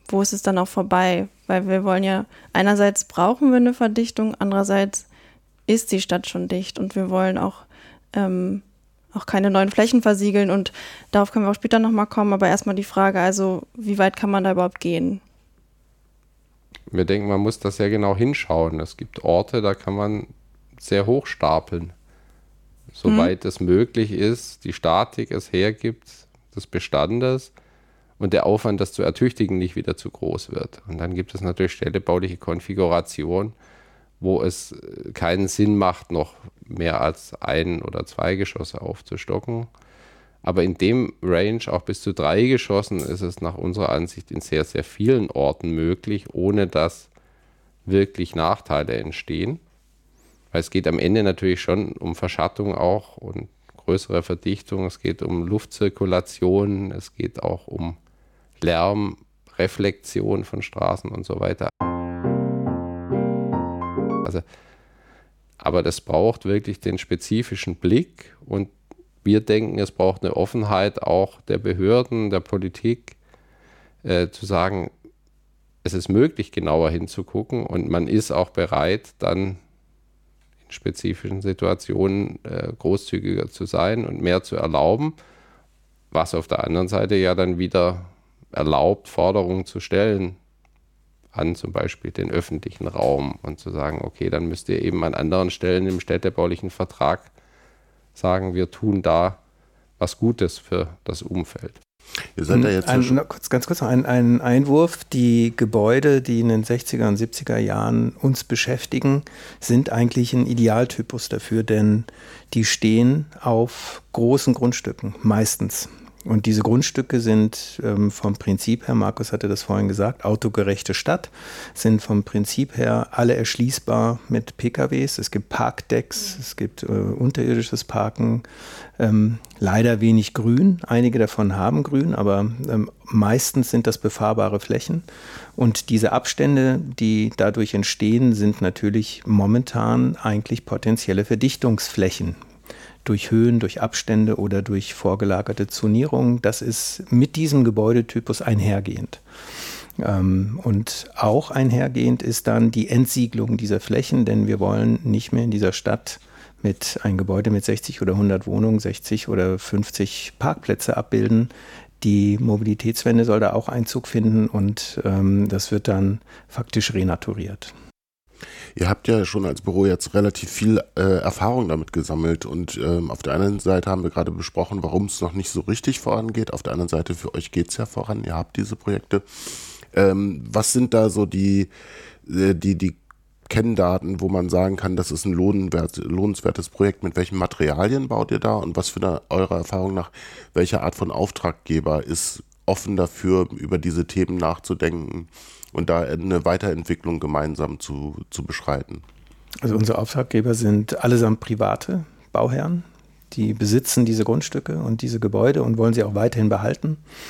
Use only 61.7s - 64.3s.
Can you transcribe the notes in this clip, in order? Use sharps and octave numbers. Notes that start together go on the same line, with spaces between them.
F2 C6
C3 G3 A#3
F2
C3 G3 A#3
F2 A#5
C6
C#3 G3 A#3
C#6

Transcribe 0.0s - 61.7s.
wo ist es dann auch vorbei? Weil wir wollen ja, einerseits brauchen wir eine Verdichtung, andererseits ist die Stadt schon dicht und wir wollen auch, ähm, auch keine neuen Flächen versiegeln und darauf können wir auch später nochmal kommen, aber erstmal die Frage, also wie weit kann man da überhaupt gehen? Wir denken, man muss das ja genau hinschauen. Es gibt Orte, da kann man sehr hoch stapeln, soweit mhm. es möglich ist, die Statik es hergibt des Bestandes und der Aufwand, das zu ertüchtigen, nicht wieder zu groß wird. Und dann gibt es natürlich städtebauliche Konfigurationen, wo es äh, keinen Sinn macht, noch mehr als ein oder zwei Geschosse aufzustocken. Aber in dem Range auch bis zu drei Geschossen ist es nach unserer Ansicht in sehr, sehr vielen Orten möglich, ohne dass wirklich Nachteile entstehen. Weil es geht am Ende natürlich schon um Verschattung auch und größere Verdichtung, es geht um Luftzirkulation, es geht auch um Lärmreflexion von Straßen und so weiter.